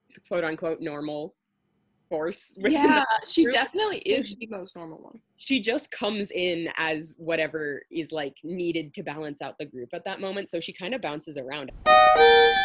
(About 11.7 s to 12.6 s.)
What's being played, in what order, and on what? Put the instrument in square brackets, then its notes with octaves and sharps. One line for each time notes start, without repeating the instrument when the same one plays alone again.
[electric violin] D#5 [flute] F#5
[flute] A#4 [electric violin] G5 A6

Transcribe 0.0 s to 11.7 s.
quote unquote normal force. Yeah, she group. definitely is the most normal one. she just comes in as whatever is like needed to balance out the group at that moment. So she kind of bounces around.